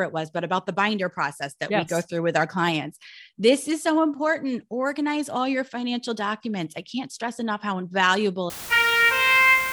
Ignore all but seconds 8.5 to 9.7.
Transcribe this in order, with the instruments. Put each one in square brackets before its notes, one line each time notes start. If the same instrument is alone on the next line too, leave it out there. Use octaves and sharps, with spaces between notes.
[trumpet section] A#4
C5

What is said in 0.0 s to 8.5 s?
it was, but about the binder process that yes. we go through with our clients. This is so important. Organize all your financial documents. I can't stress enough how invaluable